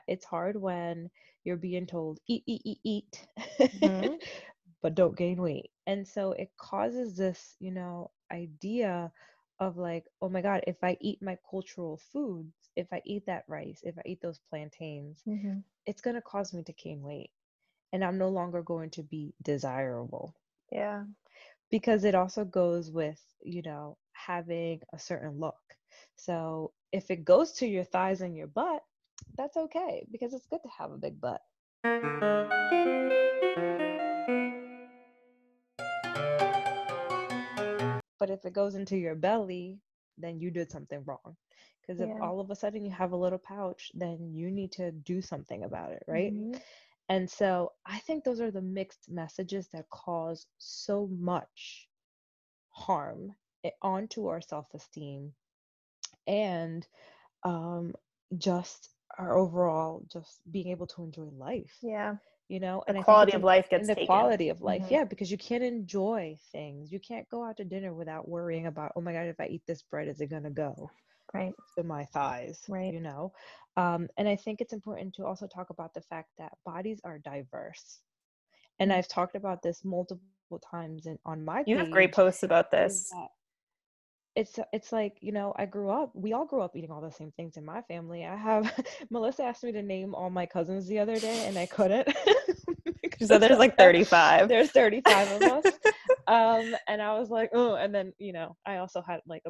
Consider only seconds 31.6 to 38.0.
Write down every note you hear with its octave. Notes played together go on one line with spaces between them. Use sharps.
A#3
D3
G#3
F#5
F4
C4
C5
F#4
F3
D#4
F5
B3
F5
F4
D3
G4
G5
G5
F3
F#4
B3
G#3
B2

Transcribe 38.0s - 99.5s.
But if it goes into your belly then you did something wrong. Because if Yeah. all of a sudden you have a little pouch then you need to do something about it right? Mhm. and so i think those are the mixed messages that cause so much harm onto our self-esteem and um just our overall just being able to enjoy life yeah. you know? And the I quality of life gets and the taken. quality of life Mhm. yeah because you can't enjoy things. You can't go out to dinner without worrying about oh my god if i eat this bread is it going to go right. to my thighs Right. you know? Um, and i think it's important to also talk about the fact that bodies are diverse. And Mhm. i've talked about this multiple times in, on my you page have great posts about this it's it's like you know i grew up we all grew up eating all the same things in my family. I have melissa asked me to name all my cousins the other day and i couldn't so there's like 35 there's 35 of us. Um and i was like oh and then you know i also had like a